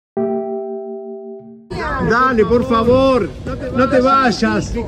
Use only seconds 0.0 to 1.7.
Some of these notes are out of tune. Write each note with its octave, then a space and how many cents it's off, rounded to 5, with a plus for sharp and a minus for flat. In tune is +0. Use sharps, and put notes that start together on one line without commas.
A#3 -45 G4 +0 E5 +0